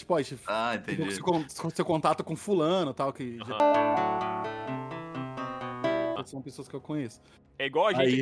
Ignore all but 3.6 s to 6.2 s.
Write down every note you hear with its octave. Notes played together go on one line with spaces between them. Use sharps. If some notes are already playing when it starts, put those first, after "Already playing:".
Already playing: A3 D4
A2
F#3
A2
A3
C3
E3
C3
B2 C4
B2
G3 E4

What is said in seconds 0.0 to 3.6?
Tipo, ó, ah, entendi. Seu, seu contato com fulano e tal, que uh -huh.